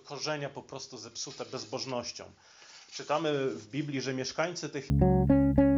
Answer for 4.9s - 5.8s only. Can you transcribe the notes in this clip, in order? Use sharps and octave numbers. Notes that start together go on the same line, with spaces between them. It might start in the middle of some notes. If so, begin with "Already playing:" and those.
Already playing: C#2 C#3
F#3
C#4
C#4